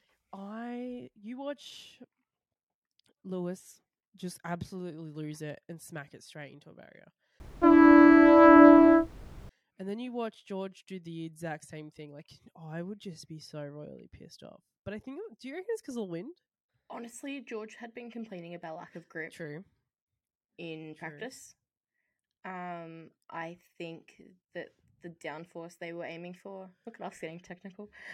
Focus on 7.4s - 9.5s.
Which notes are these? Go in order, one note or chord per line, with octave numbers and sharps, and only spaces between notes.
D4 E4